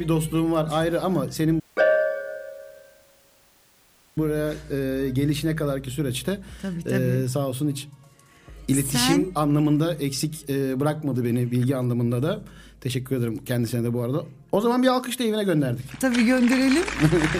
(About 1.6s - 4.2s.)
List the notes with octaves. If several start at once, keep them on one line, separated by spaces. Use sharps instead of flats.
G#4 C5 C#5 D#5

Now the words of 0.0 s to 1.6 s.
bir dostluğum var ayrı ama senin